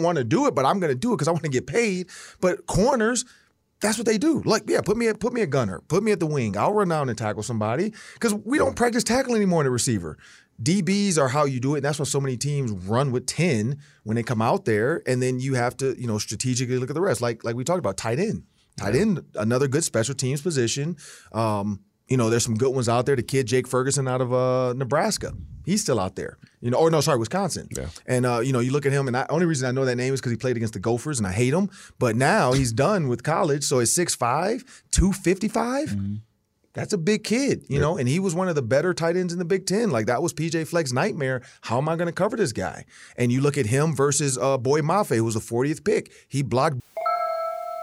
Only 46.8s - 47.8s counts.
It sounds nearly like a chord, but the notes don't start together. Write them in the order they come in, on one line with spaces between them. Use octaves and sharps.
E5 F5 E6